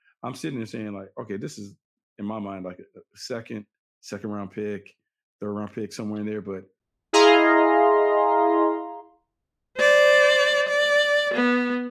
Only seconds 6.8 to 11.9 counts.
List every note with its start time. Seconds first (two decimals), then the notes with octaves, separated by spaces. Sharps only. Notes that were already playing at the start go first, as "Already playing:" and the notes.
7.13 E4 G#4 D#5 F5 A#5 C6
9.78 C5 D5
10.68 D5
11.34 B3